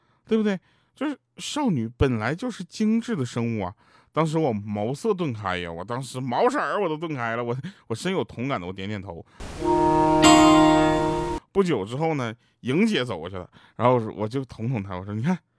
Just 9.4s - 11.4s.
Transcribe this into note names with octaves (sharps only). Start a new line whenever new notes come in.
D#3 F4 A#5
D#4 F5 C6 C#6 D#6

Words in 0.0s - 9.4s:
对不对？就是少女本来就是精致的生物啊。”当时我茅塞顿开呀，我当时毛色儿我都顿开了，我我深有同感的，我点点头。